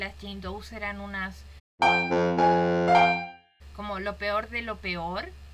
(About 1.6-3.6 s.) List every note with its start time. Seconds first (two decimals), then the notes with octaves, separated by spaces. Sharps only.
1.81 F2 G5
2.10 F2
2.38 F2 G#5
2.88 F5
2.95 G5